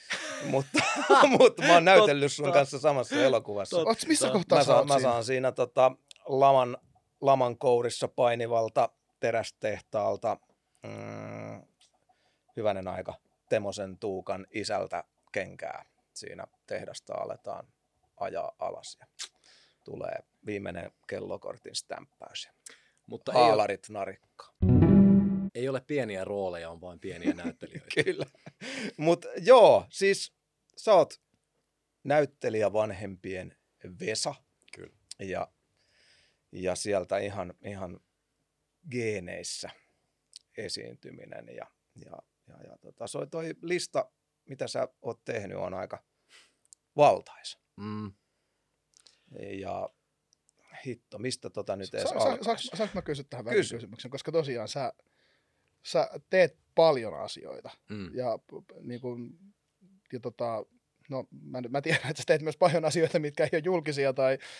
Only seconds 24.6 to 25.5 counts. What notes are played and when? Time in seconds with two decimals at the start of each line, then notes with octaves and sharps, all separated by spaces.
24.62 F#2
24.69 B2
24.75 D3
24.82 E3
24.88 G3